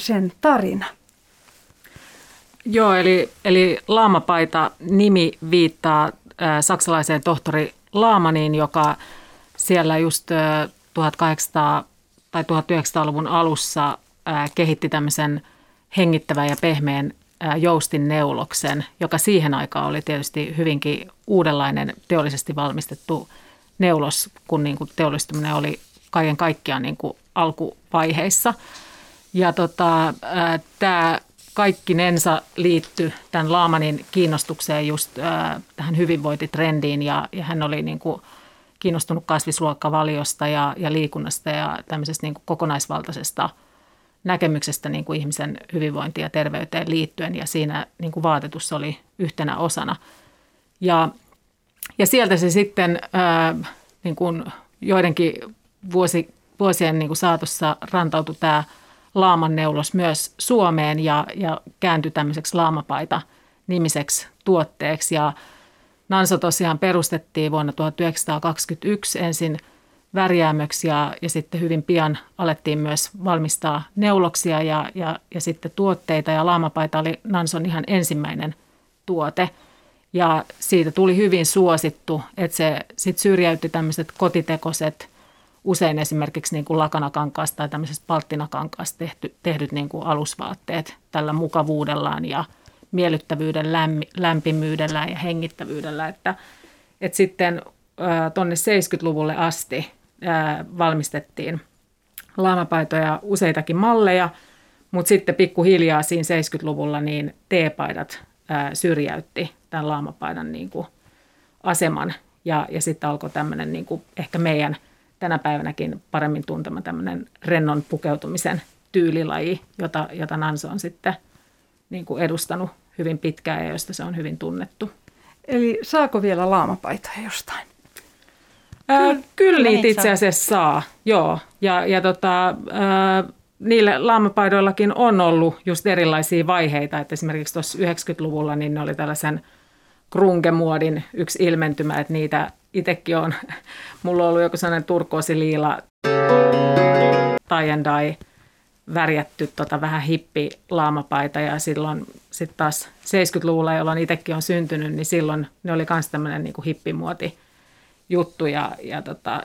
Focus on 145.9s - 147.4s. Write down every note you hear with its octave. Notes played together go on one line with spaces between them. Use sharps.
C#3 G4 A4
B3
C#3
F#3 F#4 G#4
F#4 G#4
B3
G#4 A#4